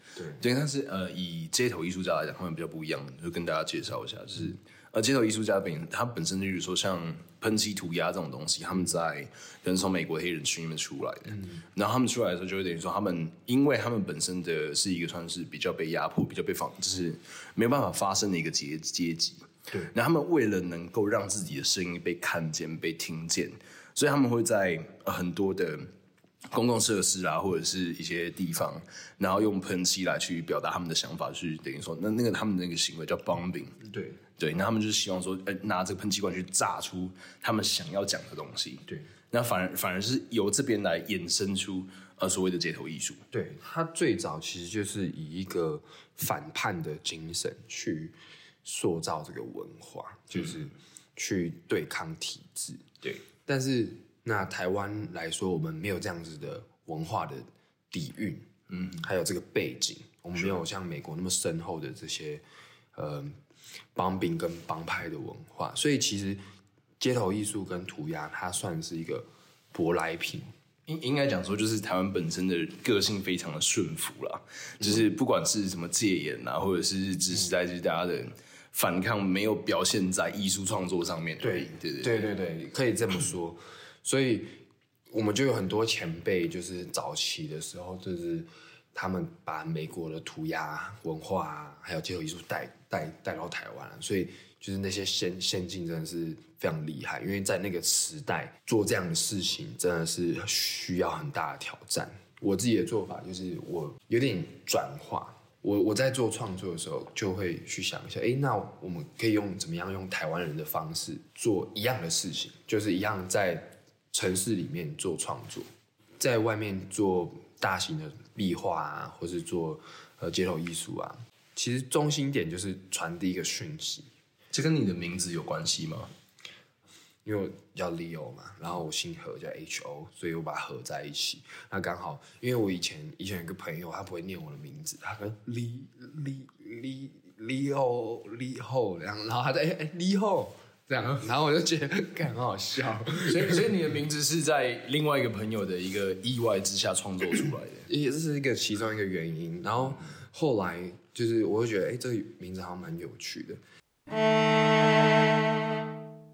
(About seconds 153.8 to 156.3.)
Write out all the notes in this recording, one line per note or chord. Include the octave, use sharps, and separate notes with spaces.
D#3 A3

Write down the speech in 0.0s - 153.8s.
对，对，但是呃，以街头艺术家来讲，他们比较不一样，就跟大家介绍一下，就是呃，街头艺术家本他本身，例如说像喷漆涂鸦这种东西，他们在可能从美国黑人区里面出来的，嗯，然后他们出来的时候，就会等于说，他们因为他们本身的是一个算是比较被压迫、比较被放，就是没有办法发声的一个阶阶级，对，那他们为了能够让自己的声音被看见、被听见，所以他们会在很多的。公共设施啊，或者是一些地方，然后用喷漆来去表达他们的想法，去等于说，那那个他们的那个行为叫 bombing，对。对，那他们就是希望说，呃，拿这个喷漆罐去炸出他们想要讲的东西，对，那反而反而是由这边来衍生出呃所谓的街头艺术，对，他最早其实就是以一个反叛的精神去塑造这个文化，就是去对抗体制，对，但是。那台湾来说，我们没有这样子的文化的底蕴，嗯，还有这个背景，我们没有像美国那么深厚的这些，呃，帮兵跟帮派的文化，所以其实街头艺术跟涂鸦，它算是一个舶来品。应应该讲说，就是台湾本身的个性非常的顺服啦，嗯，就是不管是什么戒严啊，或者是日治时代，就是大家的反抗没有表现在艺术创作上面。对对对对对对，可以这么说。所以，我们就有很多前辈，就是早期的时候，就是他们把美国的涂鸦文化还有街头艺术带带带到台湾了。所以，就是那些先先进真的是非常厉害，因为在那个时代做这样的事情，真的是需要很大的挑战。我自己的做法就是，我有点转化。我我在做创作的时候，就会去想一下，哎，那我们可以用怎么样用台湾人的方式做一样的事情，就是一样在。城市里面做创作，在外面做大型的壁画啊，或是做呃街头艺术啊，其实中心点就是传递一个讯息。这跟你的名字有关系吗？因为我叫 Leo 嘛，然后我姓何叫 Ho，所以我把它合在一起。那刚好，因为我以前以前有个朋友，他不会念我的名字，他跟 Li Li Li Leo Leo 然后他在哎 Leo。这样， 然后我就觉得很好笑，所以所以你的名字是在另外一个朋友的一个意外之下创作出来的， 也是一个其中一个原因。然后后来就是，我就觉得，哎，这个名字好像蛮有趣的。